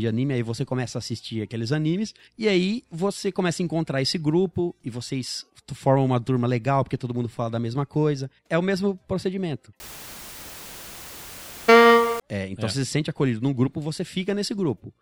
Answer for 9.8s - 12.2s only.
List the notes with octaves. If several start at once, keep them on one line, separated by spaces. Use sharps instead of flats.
A#3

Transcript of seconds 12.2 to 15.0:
É, então É. você se sente acolhido num grupo, você fica nesse grupo.